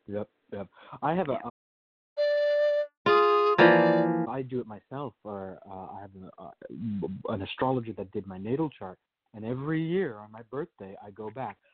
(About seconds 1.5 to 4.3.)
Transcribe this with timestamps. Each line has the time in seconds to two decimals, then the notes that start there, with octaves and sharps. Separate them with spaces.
2.17 D5
3.06 F4 G#4
3.58 E3 F3 A#3 D5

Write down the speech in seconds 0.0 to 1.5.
Yep, yep. I have a, Yeah.